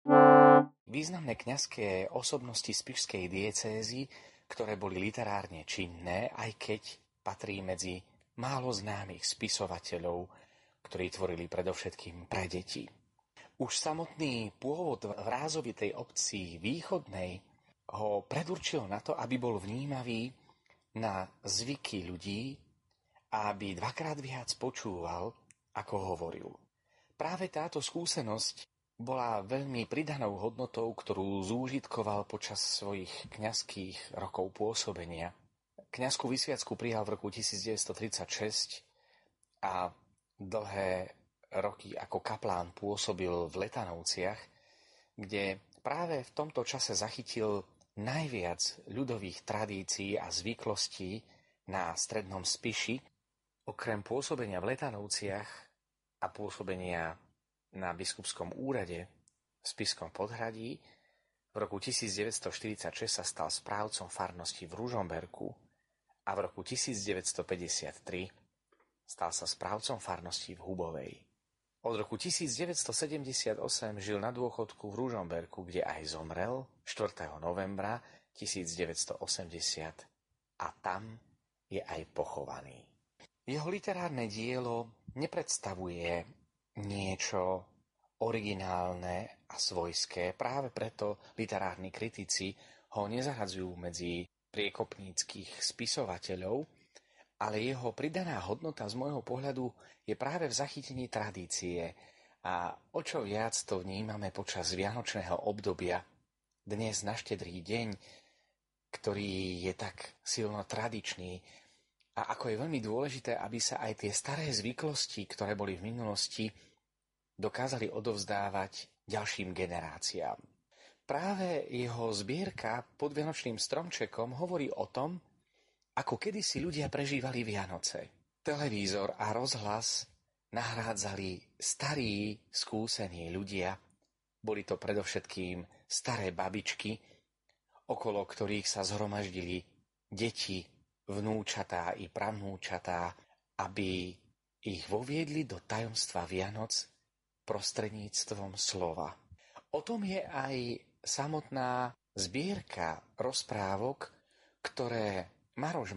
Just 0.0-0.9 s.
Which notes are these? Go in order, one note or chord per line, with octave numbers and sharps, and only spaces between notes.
D3 C4 D4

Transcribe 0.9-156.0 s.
významné kňazské osobnosti spišskej diecézy, ktoré boli literárne činné, aj keď patrí medzi málo známych spisovateľov, ktorí tvorili predovšetkým pre deti. Už samotný pôvod v rázovitej obci východnej ho predurčil na to, aby bol vnímavý na zvyky ľudí a aby dvakrát viac počúval, ako hovoril. Práve táto skúsenosť bola veľmi pridanou hodnotou, ktorú zúžitkoval počas svojich kňazských rokov pôsobenia. Kňazskú vysviacku prijal v roku 1936 a dlhé roky ako kaplán pôsobil v Letanovciach, kde práve v tomto čase zachytil najviac ľudových tradícií a zvyklostí na strednom Spiši. Okrem pôsobenia v Letanovciach a pôsobenia na biskupskom úrade v Spiskom podhradí v roku 1946 sa stal správcom farnosti v Ružomberku a v roku 1953 Stal sa správcom farnosti v Hubovej. Od roku 1978 žil na dôchodku v Ružomberku, kde aj zomrel 4. novembra 1980 a tam je aj pochovaný. Jeho literárne dielo nepredstavuje niečo originálne a svojské, práve preto literárni kritici ho nezahadzujú medzi priekopníckých spisovateľov, ale jeho pridaná hodnota z môjho pohľadu je práve v zachytení tradície a o čo viac to vnímame počas vianočného obdobia. Dnes na štedrý deň, ktorý je tak silno tradičný a ako je veľmi dôležité, aby sa aj tie staré zvyklosti, ktoré boli v minulosti, dokázali odovzdávať ďalším generáciám. Práve jeho zbierka pod Vianočným stromčekom hovorí o tom, ako kedysi ľudia prežívali Vianoce. Televízor a rozhlas nahrádzali starí, skúsení ľudia. Boli to predovšetkým staré babičky, okolo ktorých sa zhromaždili deti, vnúčatá i pravnúčatá, aby ich voviedli do tajomstva Vianoc prostredníctvom slova. O tom je aj samotná zbierka rozprávok, ktoré Maroš